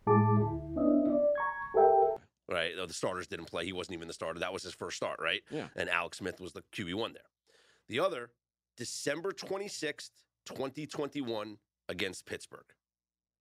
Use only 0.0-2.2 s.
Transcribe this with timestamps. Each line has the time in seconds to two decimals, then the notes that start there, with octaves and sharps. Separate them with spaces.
0.07 A2 G#3 E4 G#4 A5 D6
0.37 D2 E4
0.76 B3 C#4 D4 E4 D#5 E5
1.10 D5
1.35 A#5 C#6 G#6
1.74 G4 A4 A#4 E5 G5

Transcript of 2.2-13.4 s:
Okay right? The starters didn't play. He wasn't even the starter. That was his first start, right? Yeah. And Alex Smith was the QB1 there. The other, December 26th, 2021, against Pittsburgh.